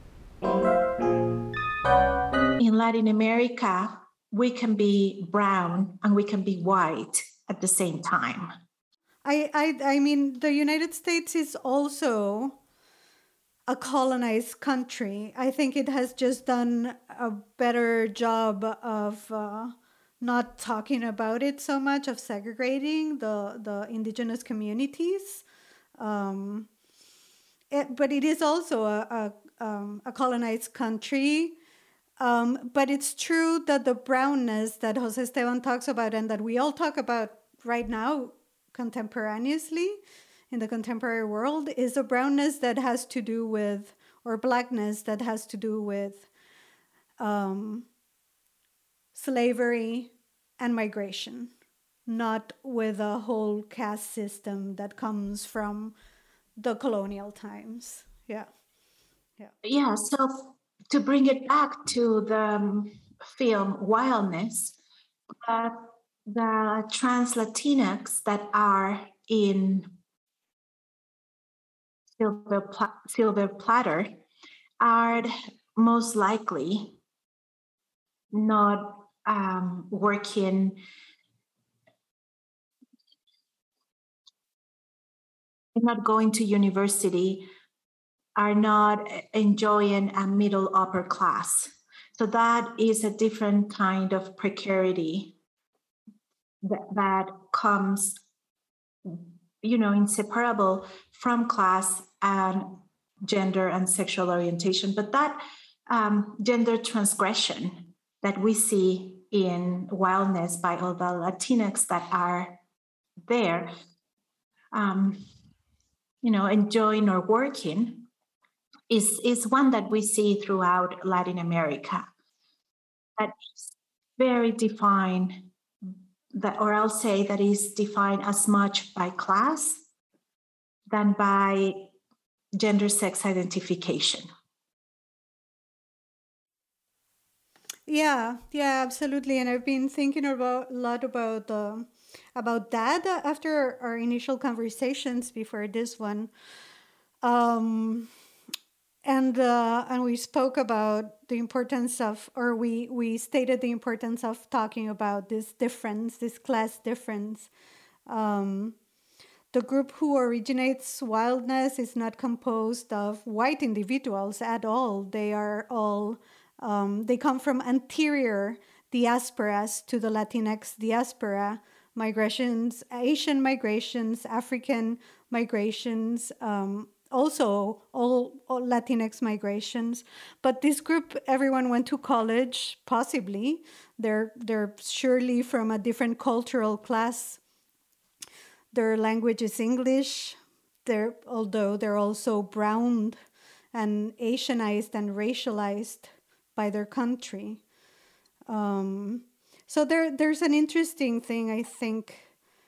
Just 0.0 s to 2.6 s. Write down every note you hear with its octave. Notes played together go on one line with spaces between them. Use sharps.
F#3 G3 A#3 E4 C5
C5 E5 F5
A#2 F3 G#4
D#6 A6
C2 C#4 B4 D5 F#5 G6
C3 C#4 D#5 F#6 B6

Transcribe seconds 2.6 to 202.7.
in Latin America, we can be brown and we can be white at the same time. I, I, I mean, the United States is also a colonized country. I think it has just done a better job of uh, not talking about it so much, of segregating the, the indigenous communities. Um, it, but it is also a, a, um, a colonized country. Um, but it's true that the brownness that Jose Esteban talks about and that we all talk about right now contemporaneously in the contemporary world is a brownness that has to do with, or blackness that has to do with um, slavery and migration, not with a whole caste system that comes from the colonial times. Yeah. Yeah. Yeah. So to bring it back to the um, film Wildness, uh, the trans Latinx that are in silver, pl- silver platter are most likely not um, working not going to university are not enjoying a middle upper class. So that is a different kind of precarity that, that comes you know inseparable from class and gender and sexual orientation. But that um, gender transgression that we see in wildness by all the latinx that are there um, you know enjoying or working is is one that we see throughout latin america. That is very defined that, or I'll say that is defined as much by class than by gender sex identification. Yeah, yeah, absolutely. And I've been thinking about a lot about uh, about that after our initial conversations before this one. Um, and uh, and we spoke about the importance of or we we stated the importance of talking about this difference this class difference. Um, the group who originates wildness is not composed of white individuals at all. They are all um, they come from anterior diasporas to the latinx diaspora migrations asian migrations african migrations um, also all, all, Latinx migrations. But this group, everyone went to college, possibly. They're they're surely from a different cultural class. Their language is English. They're although they're also browned and Asianized and racialized by their country. Um, so there there's an interesting thing I think